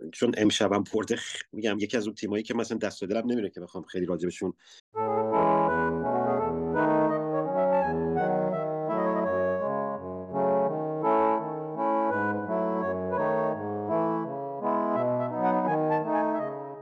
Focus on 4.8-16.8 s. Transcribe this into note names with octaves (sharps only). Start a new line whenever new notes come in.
A2 A4
G#4
A4
E3 G#3 C#4 E4 A4
E2 B4
B2 A3 C#4
F#4
G#4
E2 A4
D#3 A3 D#4 B4
D#3 D#5
C#5
F#3 C#4
E5
A5
E2 G#5
D#3 F#3 F#5
D#3 E5
F#3 A3 E4 E5
D#5
C#5
D#5
F#2 C#5
C#3 G#3
F#2
C#3 F#3 A3 C#4
D#3
A3 C#4 E4 A4
D#3
A3 C#4 E4
G#2 B4
F#3 A3 E4
F#2 C#5
B4
D#3 A3 D#4 C#5
G#2
E3 A3 E4
C#3
G#3 B3 E4
B2 E5
E5
F#3 B3 D#4
F#5
D#3 G#5
A5
A3 D#4
G#5
E5
C#3 D#5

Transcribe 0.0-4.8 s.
چون امشبم برده میگم یکی از اون تیمایی که مثلا دست و دلم نمیره که بخوام خیلی راجبشون